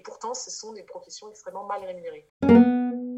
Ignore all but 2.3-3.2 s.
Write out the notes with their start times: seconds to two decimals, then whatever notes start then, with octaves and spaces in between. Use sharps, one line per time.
2.42 C#4
2.49 A#3
2.55 B3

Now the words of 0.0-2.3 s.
pourtant ce sont des professions extrêmement mal rémunérées.